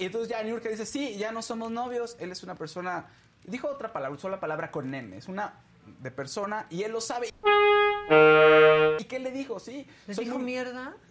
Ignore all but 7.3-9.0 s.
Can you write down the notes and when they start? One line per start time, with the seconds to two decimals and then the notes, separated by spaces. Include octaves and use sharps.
7.45 G#4
8.09 D#3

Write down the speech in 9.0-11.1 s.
¿Y qué le dijo? Sí. ¿Le soy dijo muy- mierda?